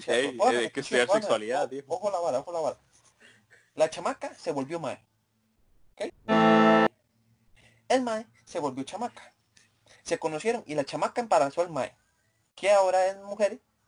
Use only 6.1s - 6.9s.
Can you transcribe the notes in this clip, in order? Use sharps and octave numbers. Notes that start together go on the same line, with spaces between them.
A2 E3 A3 C4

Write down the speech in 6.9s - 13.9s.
El mae se volvió chamaca. Se conocieron y la chamaca embarazó al mae. Que ahora es mujer